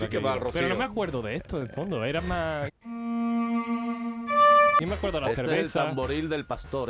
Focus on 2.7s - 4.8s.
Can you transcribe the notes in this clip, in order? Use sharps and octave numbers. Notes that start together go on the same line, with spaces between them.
A#3
D5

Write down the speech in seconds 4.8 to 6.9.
Yo me acuerdo de la este es el cerveza. tamboril del pastor.